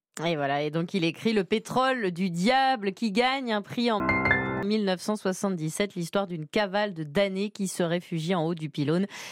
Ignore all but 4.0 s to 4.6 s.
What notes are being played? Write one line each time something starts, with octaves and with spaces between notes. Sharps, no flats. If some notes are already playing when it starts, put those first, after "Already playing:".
Already playing: C2 C3 C6
C7
C7
A6